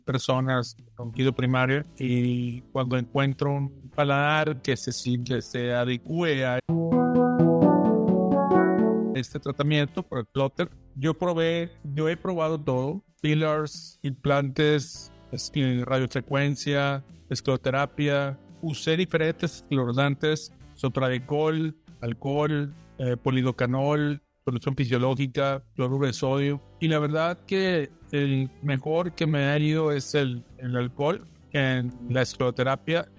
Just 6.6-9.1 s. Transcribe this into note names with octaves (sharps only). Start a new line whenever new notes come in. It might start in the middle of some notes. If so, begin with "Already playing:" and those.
E3
B3
B3
E3
F#3 D4
A3
F#3
C#4
F#4
F#3 E4
A3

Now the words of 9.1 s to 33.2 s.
este tratamiento por el plotter, yo probé, yo he probado todo, fillers, implantes, radiofrecuencia, escleroterapia, usé diferentes esclerosantes, sotradicol, alcohol, eh, polidocanol, solución fisiológica, cloruro de sodio. Y la verdad que el mejor que me ha ido es el, el alcohol en la escleroterapia.